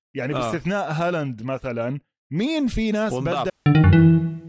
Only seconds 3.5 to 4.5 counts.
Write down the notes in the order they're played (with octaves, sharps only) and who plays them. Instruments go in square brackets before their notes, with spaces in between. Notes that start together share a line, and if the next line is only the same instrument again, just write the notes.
[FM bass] D3
D#3
F#2
E3